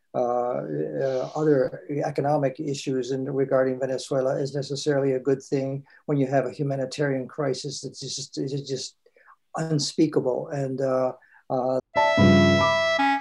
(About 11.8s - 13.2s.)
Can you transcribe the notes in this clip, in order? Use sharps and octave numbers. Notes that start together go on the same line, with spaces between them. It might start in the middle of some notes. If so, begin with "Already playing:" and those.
D5 E5 A5
G2 C#3 F3
B5 D6
C#4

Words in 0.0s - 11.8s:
uh, uh, other economic issues in, regarding Venezuela is necessarily a good thing when you have a humanitarian crisis that's just, just unspeakable. And uh, uh,